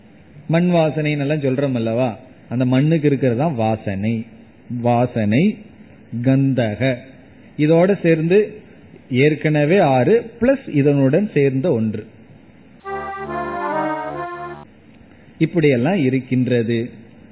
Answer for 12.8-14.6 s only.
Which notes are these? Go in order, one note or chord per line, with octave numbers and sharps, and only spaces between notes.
D2 G4
D2
F4
G3
D4
D3 D#4
D2
F4
D2